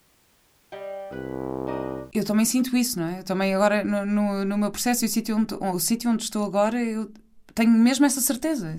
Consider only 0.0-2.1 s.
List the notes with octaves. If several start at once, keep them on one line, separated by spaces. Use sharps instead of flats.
G3 D#5 G5
C2 E4 B4
D4 D#4 D#5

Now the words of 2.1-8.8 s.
Eu também sinto isso, não é? Eu também agora, no, no, no meu processo, o sítio onde, o sítio onde estou agora, eu tenho mesmo essa certeza.